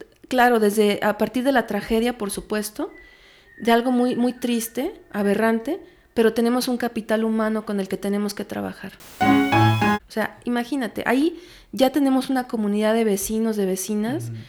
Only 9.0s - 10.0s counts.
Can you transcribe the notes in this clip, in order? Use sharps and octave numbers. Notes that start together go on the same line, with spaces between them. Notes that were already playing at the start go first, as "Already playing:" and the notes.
G#3 C#4 F#5
A2 G#5
G#3 G#5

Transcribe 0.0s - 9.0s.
claro, desde a partir de la tragedia, por supuesto, de algo muy, muy triste, aberrante, pero tenemos un capital humano con el que tenemos que trabajar.